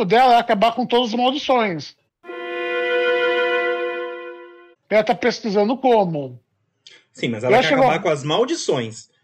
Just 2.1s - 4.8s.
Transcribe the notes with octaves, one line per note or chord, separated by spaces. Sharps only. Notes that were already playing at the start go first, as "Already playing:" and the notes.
F4 B4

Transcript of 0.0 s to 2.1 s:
dela é acabar com todas as maldições.